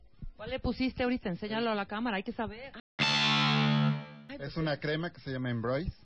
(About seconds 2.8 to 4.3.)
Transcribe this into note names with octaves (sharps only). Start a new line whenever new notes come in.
D2 A5